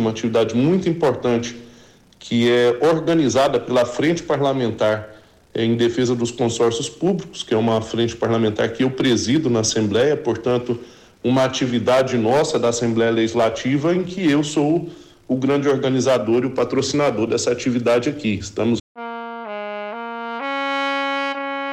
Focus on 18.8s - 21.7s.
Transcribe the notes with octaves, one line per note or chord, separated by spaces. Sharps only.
A#3
G#3
A#3
C#4
C#4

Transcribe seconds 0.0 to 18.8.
uma atividade muito importante que é organizada pela Frente Parlamentar em Defesa dos Consórcios Públicos, que é uma frente parlamentar que eu presido na Assembleia, portanto, uma atividade nossa da Assembleia Legislativa em que eu sou o grande organizador e o patrocinador dessa atividade aqui. Estamos